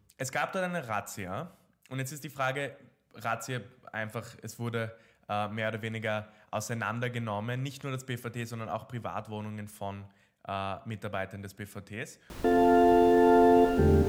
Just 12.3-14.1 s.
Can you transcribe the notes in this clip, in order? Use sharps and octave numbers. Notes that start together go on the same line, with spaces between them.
C4 F4 A4 F5 A5
E2 D3 G#3 A3 G4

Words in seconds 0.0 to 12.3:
es gab dort eine Razzia und jetzt ist die Frage, Razzia einfach, es wurde äh, mehr oder weniger auseinandergenommen, nicht nur das BVT, sondern auch Privatwohnungen von äh, Mitarbeitern des BVTs.